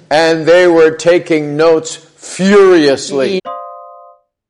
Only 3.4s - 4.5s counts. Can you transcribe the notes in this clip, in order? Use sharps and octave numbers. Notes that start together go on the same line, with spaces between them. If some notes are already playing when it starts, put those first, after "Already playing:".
C5 D5 F5 C6 D#6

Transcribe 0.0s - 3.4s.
And they were taking notes Et furiously.